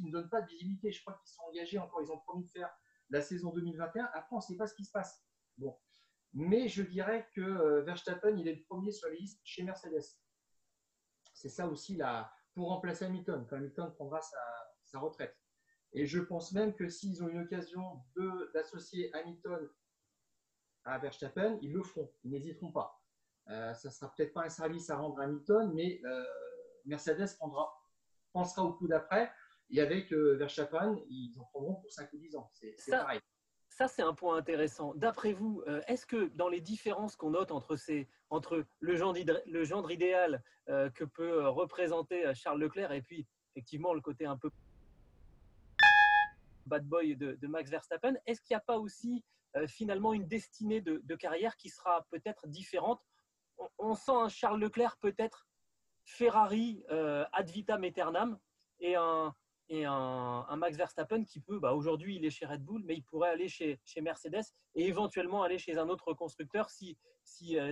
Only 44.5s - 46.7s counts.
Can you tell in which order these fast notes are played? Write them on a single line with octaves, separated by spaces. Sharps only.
A6 G#5 G#6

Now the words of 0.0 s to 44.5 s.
ne donne pas de visibilité. Je crois qu'ils sont engagés encore, ils ont promis de faire la saison 2021. Après, on ne sait pas ce qui se passe. Bon. Mais je dirais que Verstappen, il est le premier sur la liste chez Mercedes. C'est ça aussi là, pour remplacer Hamilton, quand Hamilton prendra sa retraite. Et je pense même que s'ils ont une occasion d'associer Hamilton à Verstappen, ils le feront, ils n'hésiteront pas. Euh, ça ne sera peut-être pas un service à rendre à Hamilton, mais euh, Mercedes prendra, pensera au coup d'après. Et avec euh, Verstappen, ils en prendront pour 5 ou 10 ans. C'est pareil. ça, c'est un point intéressant. D'après vous, euh, est-ce que dans les différences qu'on note entre, ces, entre le, gendre, le gendre idéal que peut représenter Charles Leclerc et puis effectivement le côté un peu